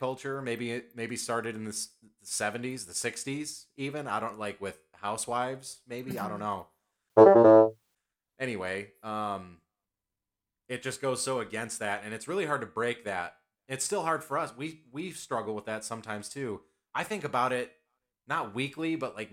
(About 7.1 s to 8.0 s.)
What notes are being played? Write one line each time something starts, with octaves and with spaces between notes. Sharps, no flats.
A2
G3
A#2
A2